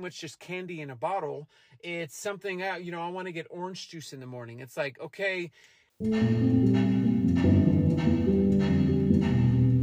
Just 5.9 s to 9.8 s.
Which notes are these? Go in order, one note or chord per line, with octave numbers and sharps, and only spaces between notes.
A3
A#2
C4
G3
C3
A#3
F2
G1
E3
E3
E2
G3
D3
F2
G3
E2
E1
C3